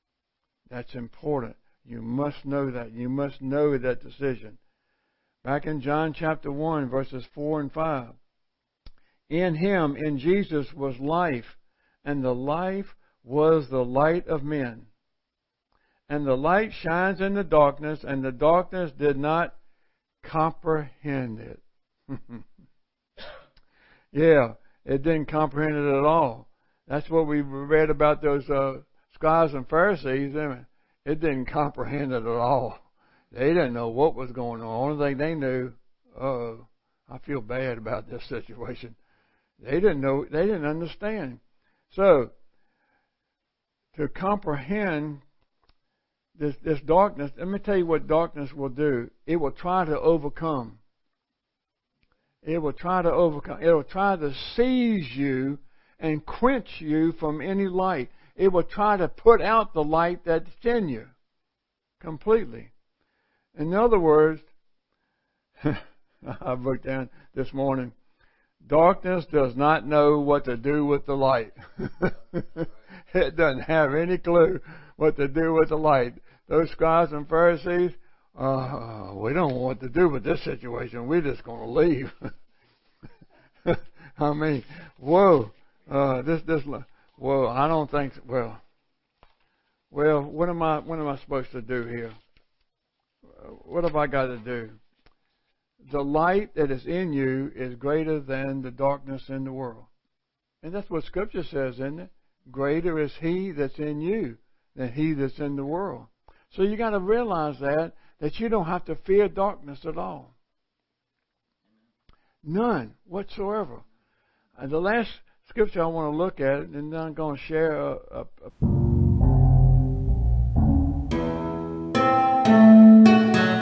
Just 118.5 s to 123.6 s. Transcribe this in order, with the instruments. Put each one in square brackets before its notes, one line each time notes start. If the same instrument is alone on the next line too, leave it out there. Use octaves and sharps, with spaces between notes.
[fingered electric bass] C#2 F#2 A#2
F#1 C3
A#1
D#1 D2 C#4
[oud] E2
C4
A3
F#4
F#3